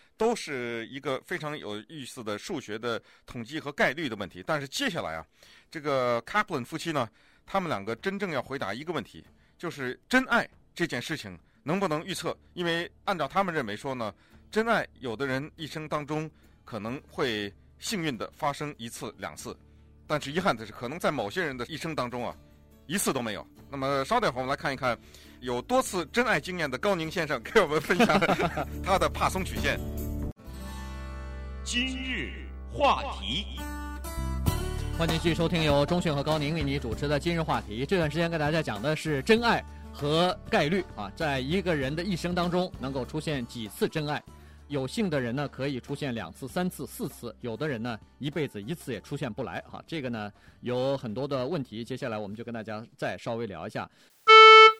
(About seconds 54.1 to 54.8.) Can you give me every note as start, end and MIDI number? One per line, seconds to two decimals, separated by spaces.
54.28 54.66 69